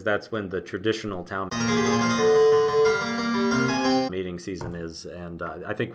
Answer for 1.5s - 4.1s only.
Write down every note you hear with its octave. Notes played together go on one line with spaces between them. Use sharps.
A#2 D#5
A#4
F3 G#4
G4
A#2 G#4
C5
F3 F5
D#5
D3
D3
D3
D3
G3 F5
A#3
A#3
G3
C3 F5
C3 G#5
C4 G5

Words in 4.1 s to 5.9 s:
meeting season is, and uh, I think